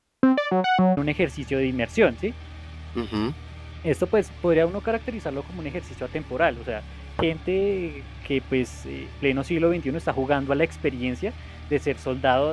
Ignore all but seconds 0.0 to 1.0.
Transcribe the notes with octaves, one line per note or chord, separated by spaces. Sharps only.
C4
D5
F#3
F#5
F#3